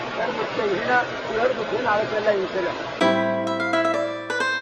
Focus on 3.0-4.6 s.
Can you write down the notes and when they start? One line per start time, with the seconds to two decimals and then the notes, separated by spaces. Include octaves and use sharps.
3.01 A2 G3 C4 E4 G4 E5
3.47 E5
3.60 F5
3.73 E4 E5
3.85 E5
3.94 D5
4.30 B4
4.40 C5